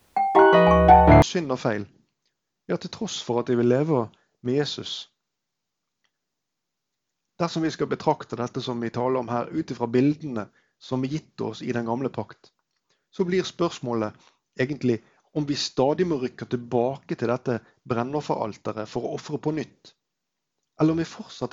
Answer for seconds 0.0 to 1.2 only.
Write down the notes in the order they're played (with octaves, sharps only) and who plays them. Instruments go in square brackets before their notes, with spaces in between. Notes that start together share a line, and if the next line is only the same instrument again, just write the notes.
[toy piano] G5
[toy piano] E4 G4 F5 [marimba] D#5 G#5 A#5 [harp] C#6 F#6
[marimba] F3 [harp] B4 D#5 [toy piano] C#6
[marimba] D2 [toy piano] G#5 C#6
[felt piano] F#5 A5 [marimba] G5
[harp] D2 A2 C7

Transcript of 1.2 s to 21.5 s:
synd og feil, ja, til tross for at de vil leve med Jesus. Dersom vi skal betrakte dette som vi taler om her, ut ifra bildene som er gitt oss i den gamle pakt, så blir spørsmålet egentlig om vi stadig må rykke tilbake til dette brennofferalteret for å ofre på nytt eller om vi fortsatt